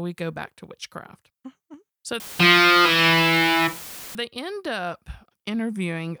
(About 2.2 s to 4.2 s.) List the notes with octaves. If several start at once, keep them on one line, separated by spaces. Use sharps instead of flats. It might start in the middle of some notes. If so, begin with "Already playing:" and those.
F3
E3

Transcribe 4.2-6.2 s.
they end up interviewing